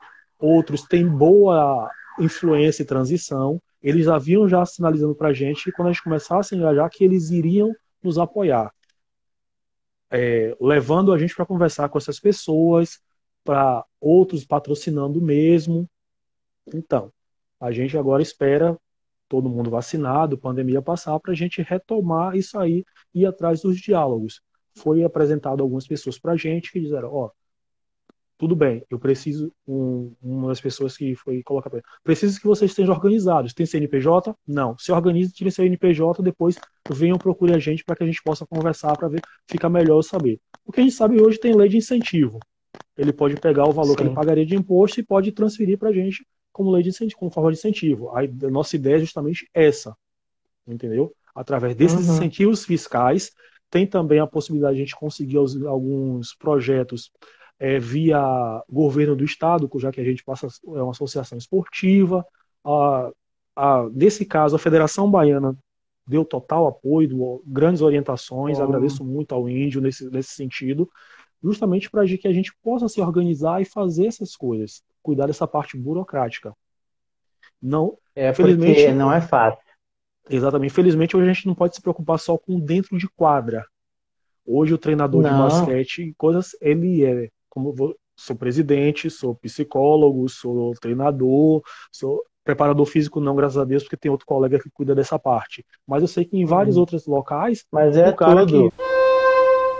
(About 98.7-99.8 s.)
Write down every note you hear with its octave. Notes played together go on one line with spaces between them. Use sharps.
C5